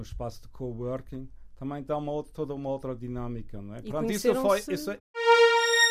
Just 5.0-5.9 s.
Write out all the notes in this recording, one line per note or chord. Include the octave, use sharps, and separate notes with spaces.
A#4
A#6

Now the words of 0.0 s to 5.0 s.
um espaço de coworking, também dá uma outra, toda uma outra dinâmica. Não é? Portanto, isso foi, isso,